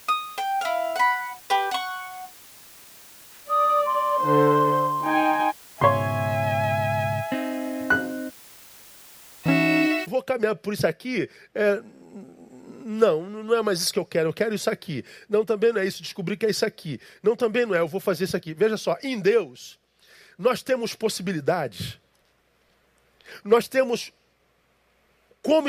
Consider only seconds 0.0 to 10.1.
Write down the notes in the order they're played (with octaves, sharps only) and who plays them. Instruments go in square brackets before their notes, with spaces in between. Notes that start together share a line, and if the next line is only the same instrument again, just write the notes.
[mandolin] D#6
G5
E4 F5
F#5 B5
G4 B4
F#5 C#6
[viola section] D5 [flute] D#6
[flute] C6
[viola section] D3 C5
D#4 G5 G#5
[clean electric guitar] C#2 G#2 B2 [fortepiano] C#5 C6 [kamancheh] E5 G#5
[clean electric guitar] C4 D#4
[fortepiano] F#6
[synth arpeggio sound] E3 C#4 [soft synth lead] D#4 [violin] F#4 E5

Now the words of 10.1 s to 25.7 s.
vou caminhar por isso aqui. É, não, não é mais isso que eu quero, eu quero isso aqui. Não, também não é isso, descobri que é isso aqui. Não, também não é, eu vou fazer isso aqui. Veja só, em Deus, nós temos possibilidades. Nós temos como